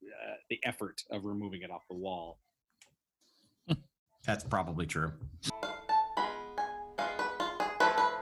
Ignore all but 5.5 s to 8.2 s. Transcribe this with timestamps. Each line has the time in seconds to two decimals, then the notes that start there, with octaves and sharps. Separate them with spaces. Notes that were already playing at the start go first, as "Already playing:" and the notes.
Already playing: A3 E4
5.63 F5
5.89 A5
6.17 G#3 B3 F4 B5
6.58 G#5
6.98 G#3 B3 F4 F5
7.19 B4
7.40 F4
7.60 G#4
7.80 F3 A3 E4 B4
7.98 B4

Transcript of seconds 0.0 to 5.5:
uh, the effort of removing it off the wall. That's probably true.